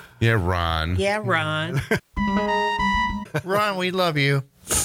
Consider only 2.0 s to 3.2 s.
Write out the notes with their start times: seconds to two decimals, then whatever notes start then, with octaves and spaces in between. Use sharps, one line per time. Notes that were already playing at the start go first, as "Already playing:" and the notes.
2.17 G#3 B5
2.27 G3
2.36 G#3
2.48 A#5
2.79 G3 B5
2.94 A3
3.09 G#3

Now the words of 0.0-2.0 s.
Yeah, Ron. yeah, Ron.